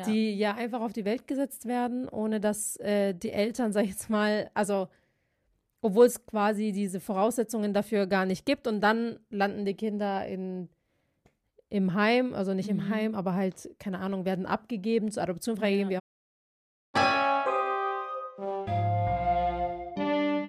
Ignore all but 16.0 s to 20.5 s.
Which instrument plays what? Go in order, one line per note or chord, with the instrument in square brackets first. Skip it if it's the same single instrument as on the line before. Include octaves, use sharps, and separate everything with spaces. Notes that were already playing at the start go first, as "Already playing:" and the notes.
[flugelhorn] C#4 [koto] D5 E5 G#5 [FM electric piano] G5
[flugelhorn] G4 [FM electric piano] C5 C6 D#6
[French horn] G3
[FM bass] G#2 [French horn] F3 [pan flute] F5
[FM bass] B1
[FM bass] G3 [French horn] D4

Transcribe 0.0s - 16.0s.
die ja einfach auf die Welt gesetzt werden, ohne dass äh, die Eltern, sag ich jetzt mal, also obwohl es quasi diese Voraussetzungen dafür gar nicht gibt und dann landen die Kinder in im Heim, also nicht im mhm. Heim, aber halt, keine Ahnung, werden abgegeben, zur Adoption freigegeben, ja.